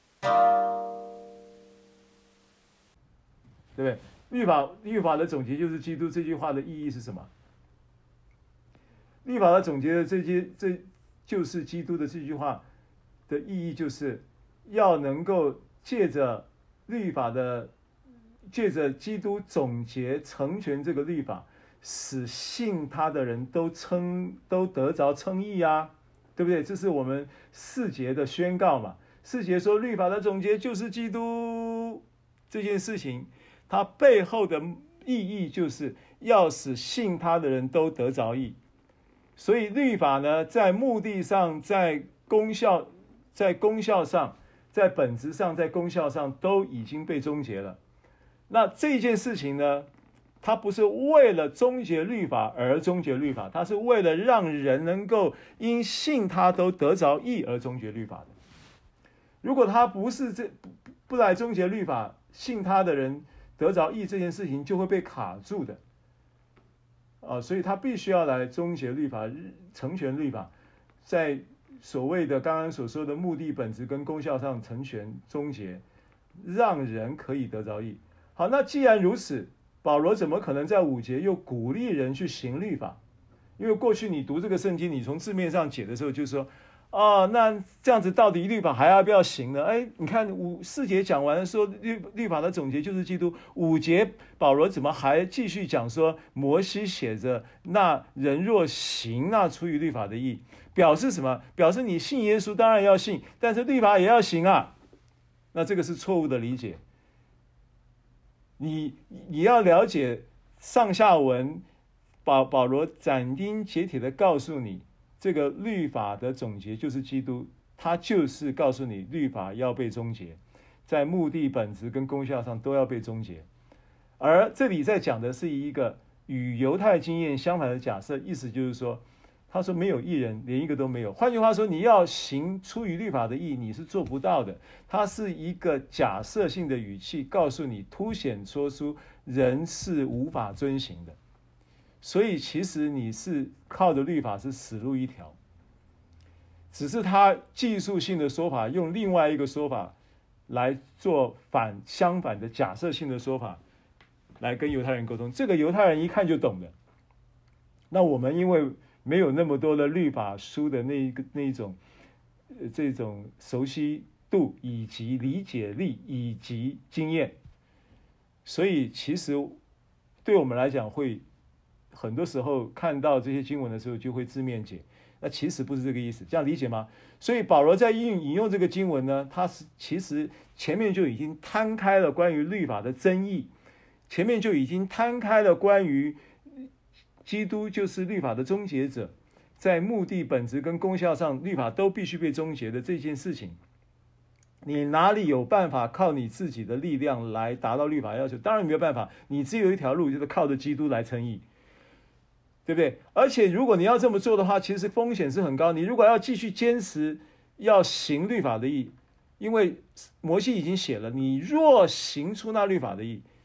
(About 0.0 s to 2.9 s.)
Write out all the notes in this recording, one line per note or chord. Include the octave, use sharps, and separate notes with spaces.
G3 A#3 D#4 F4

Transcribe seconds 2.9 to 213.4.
对不对？律法律法的总结就是基督，这句话的意义是什么？律法的总结的这些，这就是基督的这句话的意义，就是要能够借着律法的，借着基督总结成全这个律法。使信他的人都称都得着称义啊，对不对？这是我们四节的宣告嘛。四节说律法的总结就是基督这件事情，它背后的意义就是要使信他的人都得着义。所以律法呢，在目的上、在功效、在功效上、在本质上、在功效上都已经被终结了。那这件事情呢？他不是为了终结律法而终结律法，他是为了让人能够因信他都得着义而终结律法的。如果他不是这不不来终结律法，信他的人得着义这件事情就会被卡住的。啊，所以他必须要来终结律法，成全律法，在所谓的刚刚所说的目的、本质跟功效上成全终结，让人可以得着义。好，那既然如此。保罗怎么可能在五节又鼓励人去行律法？因为过去你读这个圣经，你从字面上解的时候就说：“哦，那这样子到底律法还要不要行呢？”哎，你看五四节讲完说律律法的总结就是基督，五节保罗怎么还继续讲说摩西写着“那人若行那出于律法的意”，表示什么？表示你信耶稣当然要信，但是律法也要行啊。那这个是错误的理解。你你要了解上下文，保保罗斩钉截铁的告诉你，这个律法的总结就是基督，他就是告诉你律法要被终结，在目的、本质跟功效上都要被终结。而这里在讲的是一个与犹太经验相反的假设，意思就是说。他说：“没有艺人，连一个都没有。”换句话说，你要行出于律法的义，你是做不到的。他是一个假设性的语气，告诉你，凸显说出人是无法遵行的。所以，其实你是靠着律法是死路一条。只是他技术性的说法，用另外一个说法来做反相反的假设性的说法，来跟犹太人沟通。这个犹太人一看就懂的。那我们因为没有那么多的律法书的那一个那一种，呃，这种熟悉度以及理解力以及经验，所以其实对我们来讲，会很多时候看到这些经文的时候，就会字面解。那其实不是这个意思，这样理解吗？所以保罗在引引用这个经文呢，他是其实前面就已经摊开了关于律法的争议，前面就已经摊开了关于基督就是律法的终结者，在目的、本质跟功效上，律法都必须被终结的这件事情。你哪里有办法靠你自己的力量来达到律法要求？当然没有办法，你只有一条路，就是靠着基督来称义。对不对？而且如果你要这么做的话，其实风险是很高。你如果要继续坚持要行律法的义，因为摩西已经写了，你若行出那律法的义，